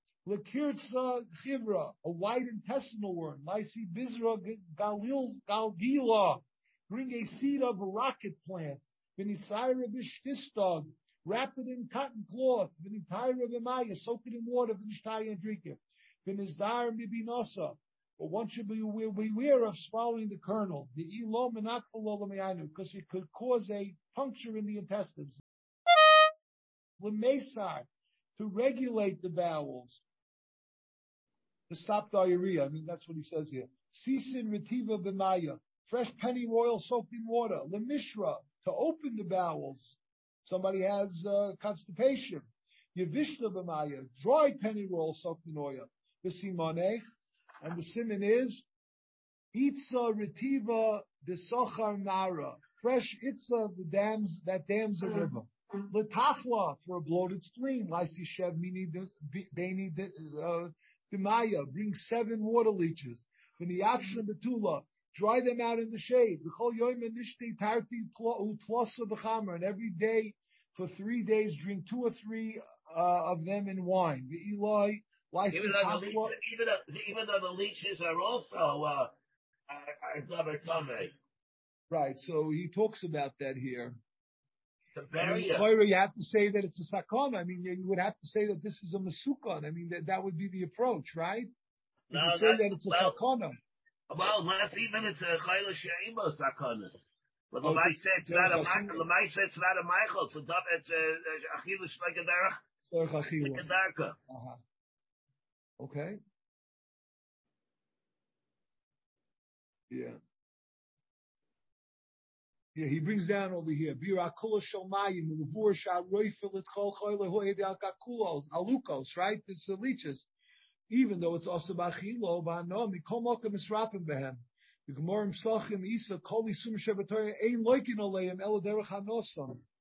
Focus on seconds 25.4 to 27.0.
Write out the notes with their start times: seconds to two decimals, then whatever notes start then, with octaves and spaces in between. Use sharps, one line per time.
25.88 F5
25.96 D#5